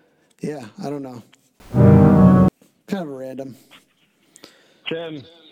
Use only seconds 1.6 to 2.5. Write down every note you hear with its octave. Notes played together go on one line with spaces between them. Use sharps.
F#2 B2 D3 D#3 G3
F1 F#3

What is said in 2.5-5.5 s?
kind of random. Tim,